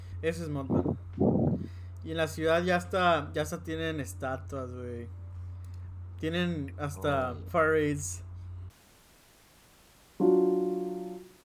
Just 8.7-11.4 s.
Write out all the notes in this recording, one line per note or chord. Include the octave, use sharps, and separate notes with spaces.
F#3 D4 F4 F#4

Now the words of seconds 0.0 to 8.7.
Eso es Modman. Y en la ciudad ya hasta, ya hasta tienen estatuas, güey. Tienen hasta parades